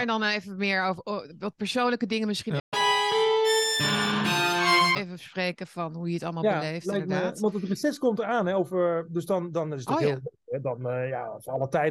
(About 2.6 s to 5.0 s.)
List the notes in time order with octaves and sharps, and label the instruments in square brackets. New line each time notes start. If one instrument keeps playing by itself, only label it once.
[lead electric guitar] G#4 [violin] G5 B5
[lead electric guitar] A4
[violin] A6
[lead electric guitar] D3 G#3
[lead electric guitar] F3 [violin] A5 D#6
[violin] C6 C#6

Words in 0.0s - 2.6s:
en dan even meer over oh, wat persoonlijke dingen misschien Ja.